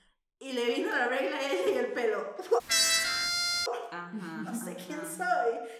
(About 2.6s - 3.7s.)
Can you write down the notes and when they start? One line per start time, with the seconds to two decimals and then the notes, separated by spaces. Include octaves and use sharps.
2.69 A3 C4 E4 E5
3.05 F5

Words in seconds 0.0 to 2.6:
Y le vino la regla a ella y el pelo,